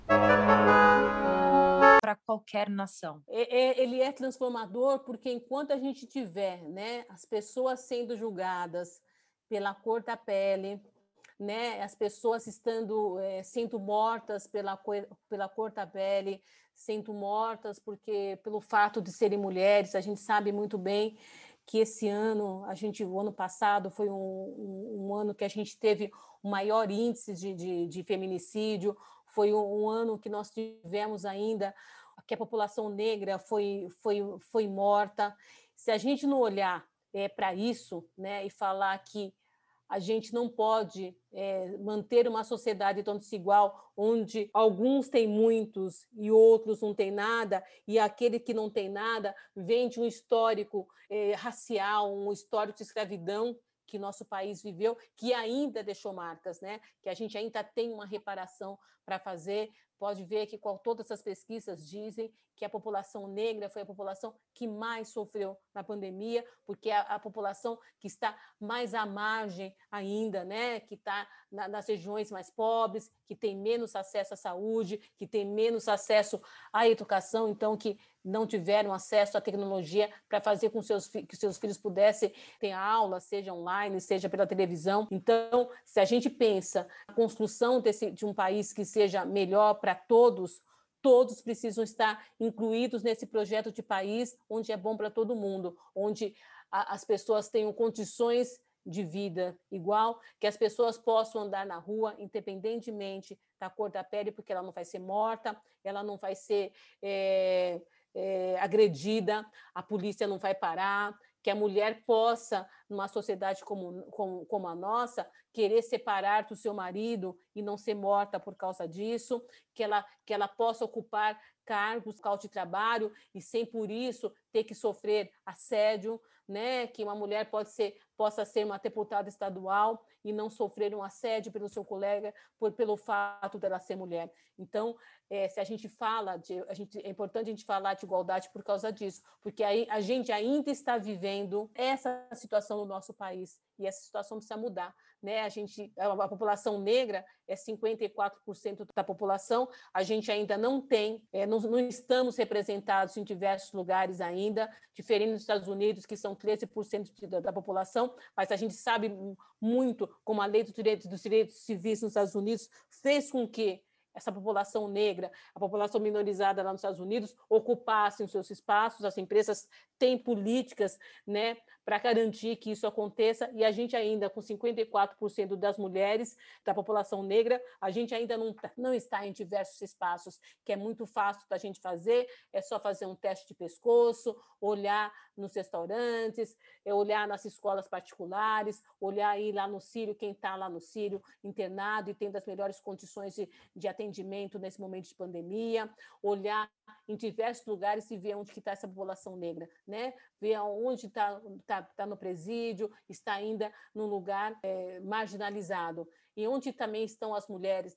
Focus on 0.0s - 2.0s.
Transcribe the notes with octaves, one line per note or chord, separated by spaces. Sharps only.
G#2 C#5 E5
E5
B4 D5
G#3
A4 C#5
G#3 G#4 B4
C#4
F#3
C#4
A4 C#5